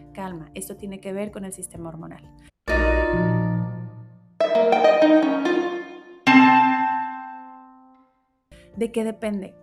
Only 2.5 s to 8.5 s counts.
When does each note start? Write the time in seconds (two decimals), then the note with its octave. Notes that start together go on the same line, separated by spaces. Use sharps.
2.68 A#1 D#4 F4 F#4 A#4 D5
3.13 A#2 F3
4.40 E5
4.55 A#3
4.72 G5
4.84 D#5
5.02 D#4
5.22 C#4
5.45 F4
6.27 C4 A5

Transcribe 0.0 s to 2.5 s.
calma. Esto tiene que ver con el sistema hormonal.